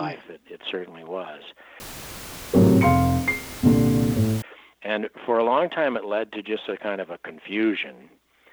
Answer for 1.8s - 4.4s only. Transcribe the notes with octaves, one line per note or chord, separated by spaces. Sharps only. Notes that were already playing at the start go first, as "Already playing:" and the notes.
G#1 A2 C3 F#3 A#4
F1 F5 C6 C#7
C7
C2 A#2 D3
A2